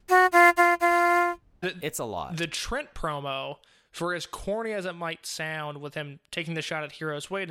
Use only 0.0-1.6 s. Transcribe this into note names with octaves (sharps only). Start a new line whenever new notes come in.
F#4
F4
F4
F4